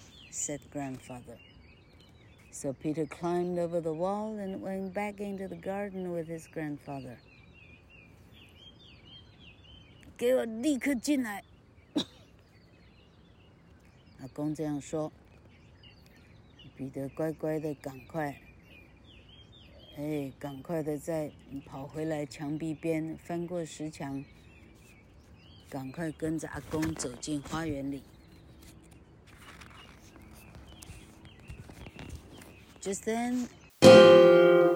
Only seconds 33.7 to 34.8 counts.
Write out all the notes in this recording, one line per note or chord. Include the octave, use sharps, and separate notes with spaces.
E3 F3 G4